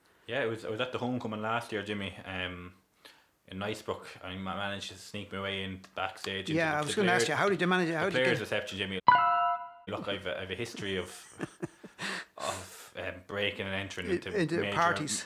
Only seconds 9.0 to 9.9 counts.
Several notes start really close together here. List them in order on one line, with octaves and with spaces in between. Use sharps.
B5 F#6 F5 E6